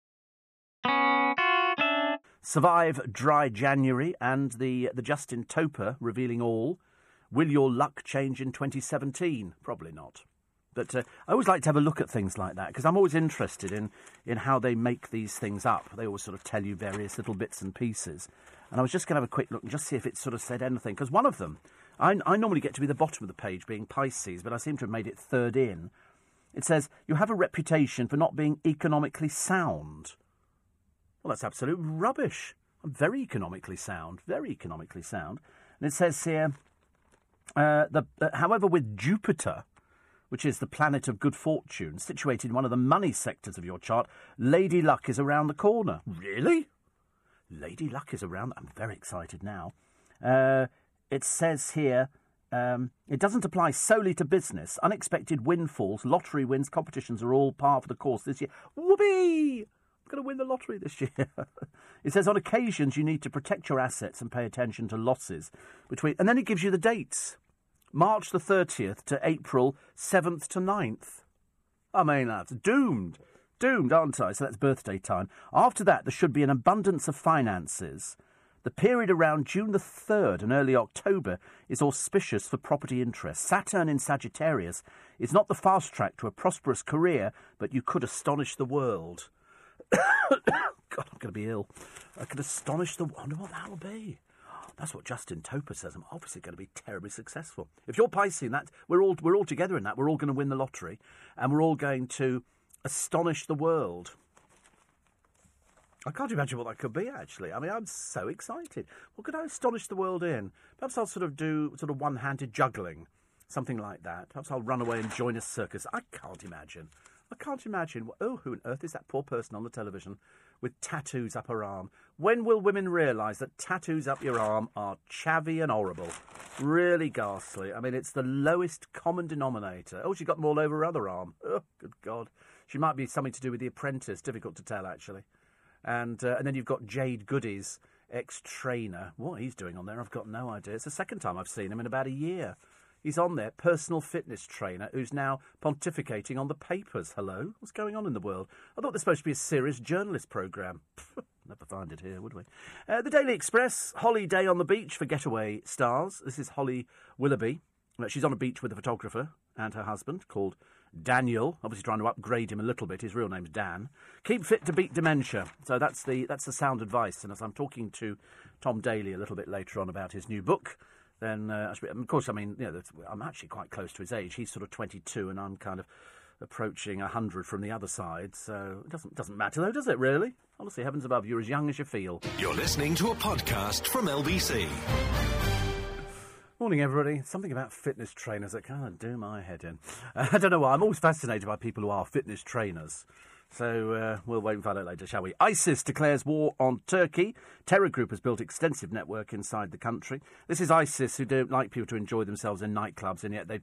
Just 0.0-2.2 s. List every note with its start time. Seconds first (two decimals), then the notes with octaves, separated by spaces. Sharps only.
0.85 B3 C#4
1.38 F4 F#4
1.78 C#4 D4 E5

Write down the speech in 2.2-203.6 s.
survive dry January, and the the Justin Toper revealing all. Will your luck change in 2017? Probably not. But uh, I always like to have a look at things like that because I'm always interested in, in how they make these things up. They always sort of tell you various little bits and pieces. And I was just going to have a quick look and just see if it sort of said anything. Because one of them, I, I normally get to be the bottom of the page being Pisces, but I seem to have made it third in. It says, You have a reputation for not being economically sound. Well, that's absolute rubbish. I'm very economically sound, very economically sound. And it says here, uh, the, uh, however, with Jupiter, which is the planet of good fortune, situated in one of the money sectors of your chart, Lady Luck is around the corner. Really? Lady Luck is around. I'm very excited now. Uh, it says here. Um, it doesn't apply solely to business. Unexpected windfalls, lottery wins, competitions are all par for the course this year. Whoopee! Going to win the lottery this year. it says on occasions you need to protect your assets and pay attention to losses between, and then it gives you the dates. March the 30th to April 7th to 9th. I mean, that's doomed. Doomed, aren't I? So that's birthday time. After that, there should be an abundance of finances. The period around June the 3rd and early October is auspicious for property interests. Saturn in Sagittarius is not the fast track to a prosperous career, but you could astonish the world. God, I'm going to be ill. I could astonish the. I wonder what that will be. That's what Justin Toper says. I'm obviously going to be terribly successful. If you're Piscean, that we're all we're all together in that. We're all going to win the lottery, and we're all going to astonish the world. I can't imagine what that could be. Actually, I mean, I'm so excited. What could I astonish the world in? Perhaps I'll sort of do sort of one-handed juggling, something like that. Perhaps I'll run away and join a circus. I can't imagine. I can't imagine. Oh, who on earth is that poor person on the television with tattoos up her arm? When will women realise that tattoos up your arm are chavvy and horrible? Really ghastly. I mean, it's the lowest common denominator. Oh, she got them all over her other arm. Oh, good God. She might be something to do with The Apprentice. Difficult to tell, actually. And, uh, and then you've got Jade Goody's ex trainer. What he's doing on there, I've got no idea. It's the second time I've seen him in about a year. He's on there, personal fitness trainer, who's now pontificating on the papers. Hello? What's going on in the world? I thought this was supposed to be a serious journalist programme. Never find it here, would we? Uh, the Daily Express, Holly Day on the beach for getaway stars. This is Holly Willoughby. Uh, she's on a beach with a photographer and her husband called Daniel. Obviously, trying to upgrade him a little bit. His real name's Dan. Keep fit to beat dementia. So that's the that's the sound advice. And as I'm talking to Tom Daley a little bit later on about his new book, then uh, of course, I mean, you know, I'm actually quite close to his age. He's sort of 22, and I'm kind of approaching 100 from the other side. So it doesn't doesn't matter though, does it? Really? Honestly, heavens above, you're as young as you feel. You're listening to a podcast from LBC. Morning, everybody. Something about fitness trainers that kind of do my head in. Uh, I don't know why. I'm always fascinated by people who are fitness trainers. So uh, we'll wait and find out later, shall we? ISIS declares war on Turkey. Terror group has built extensive network inside the country. This is ISIS, who don't like people to enjoy themselves in nightclubs, and yet they'd